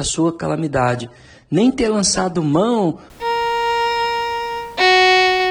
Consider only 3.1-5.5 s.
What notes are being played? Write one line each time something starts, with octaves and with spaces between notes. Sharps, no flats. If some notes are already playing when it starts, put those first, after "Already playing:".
A#4
F#4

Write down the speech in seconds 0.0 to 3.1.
sua calamidade, nem ter lançado mão